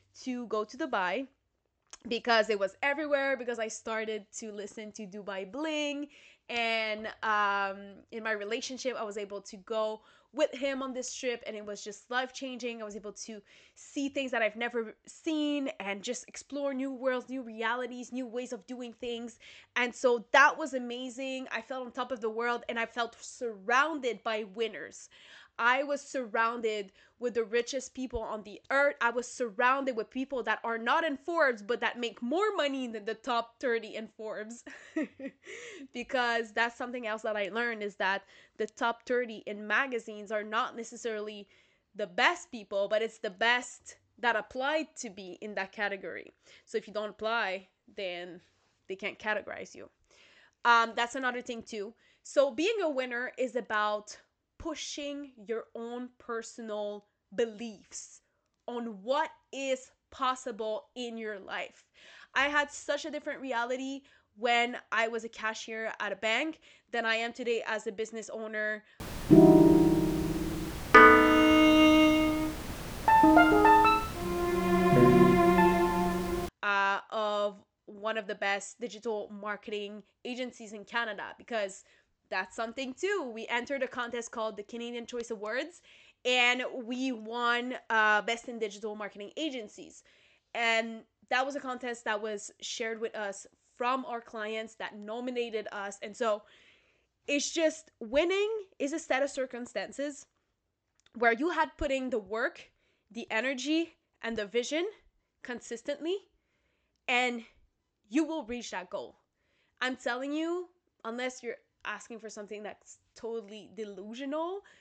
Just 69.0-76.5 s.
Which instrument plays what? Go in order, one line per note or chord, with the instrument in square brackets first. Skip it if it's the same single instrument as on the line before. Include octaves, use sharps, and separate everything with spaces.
[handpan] D3 E3 G3 D#4 E4 F#4
[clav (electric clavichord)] A3 B3 [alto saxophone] D#4 [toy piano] A4
[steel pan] A5
D#4
F5
G#4
A5
E6
[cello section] F#3 F4
[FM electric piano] D2 B2
A5